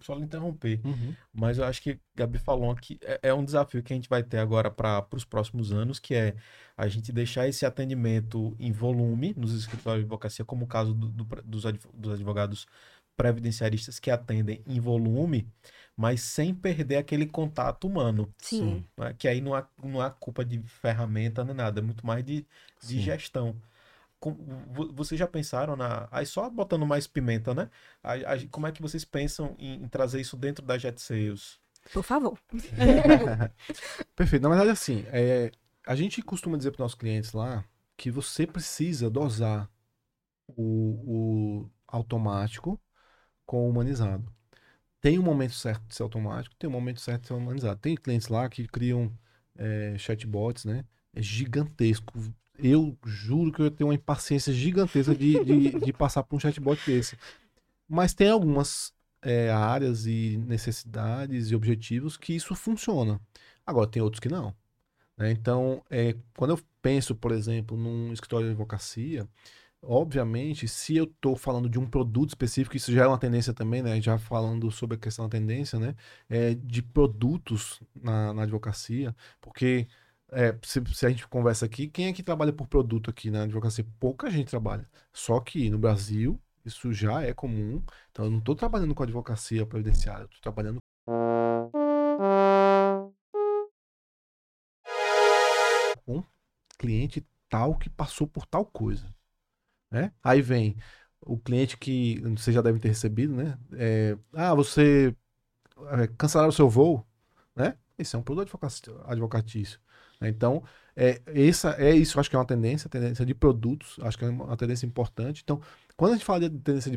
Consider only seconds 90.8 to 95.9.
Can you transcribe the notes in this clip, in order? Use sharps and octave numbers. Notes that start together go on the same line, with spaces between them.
A#2
D4
G3
G#4
G#4 A#4 B4 D#5 F5 G#5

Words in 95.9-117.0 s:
com cliente tal que passou por tal coisa. Né? Aí vem o cliente que você já deve ter recebido, né? É, ah, você é, cancelaram o seu voo, né? Esse é um produto advocatício. Né? Então, é, essa, é isso, acho que é uma tendência, tendência de produtos, acho que é uma tendência importante. Então, quando a gente fala de tendência de